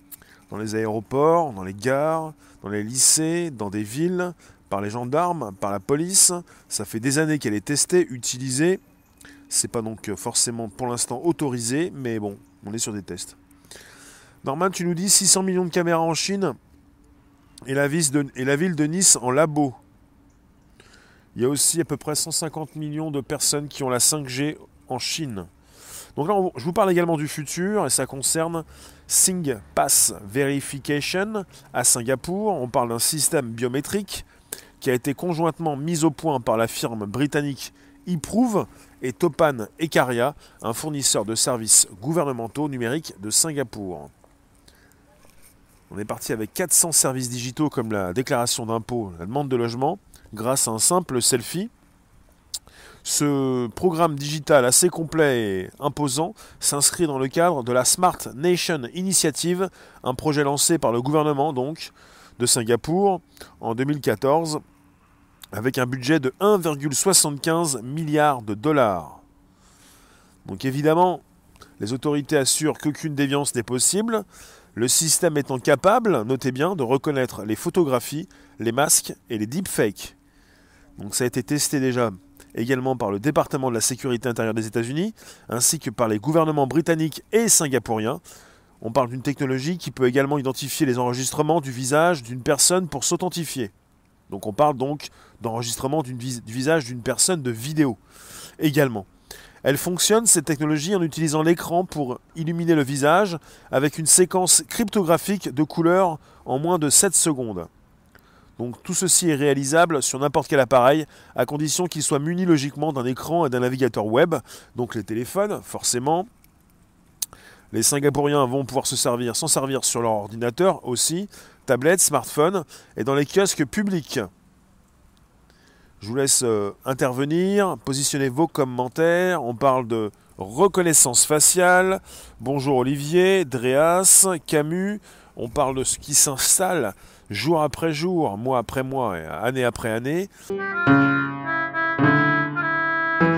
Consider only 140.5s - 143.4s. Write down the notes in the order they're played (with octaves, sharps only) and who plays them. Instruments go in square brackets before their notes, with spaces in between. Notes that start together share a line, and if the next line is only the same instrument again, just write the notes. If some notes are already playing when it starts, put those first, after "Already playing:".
Already playing: [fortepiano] G3
[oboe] G4
F4
[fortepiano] C#3
[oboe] E4
E4
[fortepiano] C#3
[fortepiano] D3 [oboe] E4
[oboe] F4
E4
[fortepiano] E3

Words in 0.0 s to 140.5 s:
dans les aéroports, dans les gares, dans les lycées, dans des villes, par les gendarmes, par la police. Ça fait des années qu'elle est testée, utilisée. C'est pas donc forcément pour l'instant autorisé, mais bon, on est sur des tests. Norman, tu nous dis 600 millions de caméras en Chine et la, et la ville de Nice en labo. Il y a aussi à peu près 150 millions de personnes qui ont la 5G en Chine. Donc là, je vous parle également du futur et ça concerne Sing Pass Verification à Singapour. On parle d'un système biométrique qui a été conjointement mis au point par la firme britannique eProve et Topan Ekaria, un fournisseur de services gouvernementaux numériques de Singapour. On est parti avec 400 services digitaux comme la déclaration d'impôt, la demande de logement, grâce à un simple selfie. Ce programme digital assez complet et imposant s'inscrit dans le cadre de la Smart Nation Initiative, un projet lancé par le gouvernement donc de Singapour en 2014 avec un budget de 1,75 milliard de dollars. Donc évidemment, les autorités assurent qu'aucune déviance n'est possible, le système étant capable, notez bien, de reconnaître les photographies, les masques et les deepfakes. Donc ça a été testé déjà également par le département de la sécurité intérieure des États-Unis, ainsi que par les gouvernements britanniques et singapouriens. On parle d'une technologie qui peut également identifier les enregistrements du visage d'une personne pour s'authentifier. Donc on parle donc d'enregistrement du visage d'une personne de vidéo également. Elle fonctionne, cette technologie, en utilisant l'écran pour illuminer le visage avec une séquence cryptographique de couleurs en moins de 7 secondes. Donc tout ceci est réalisable sur n'importe quel appareil, à condition qu'il soit muni logiquement d'un écran et d'un navigateur web, donc les téléphones, forcément. Les Singapouriens vont pouvoir se servir, s'en servir sur leur ordinateur aussi, tablette, smartphone, et dans les kiosques publics. Je vous laisse euh, intervenir, positionner vos commentaires. On parle de reconnaissance faciale. Bonjour Olivier, Dréas, Camus. On parle de ce qui s'installe jour après jour, mois après mois, année après année,